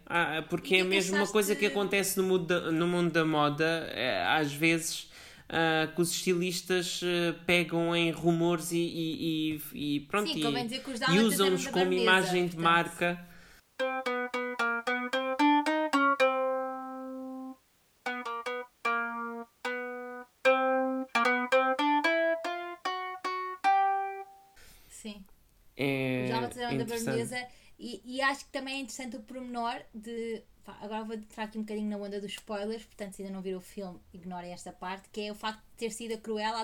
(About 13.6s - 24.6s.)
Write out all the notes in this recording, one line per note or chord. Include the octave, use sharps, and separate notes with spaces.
C4
B3
B3
A#3
B3
C4
D4
D#4
C#4
C4
B3
A#3
B3
A#3
B3
C4
A#3
B3
C4
D4
E4
F4
F#4
F#4
G4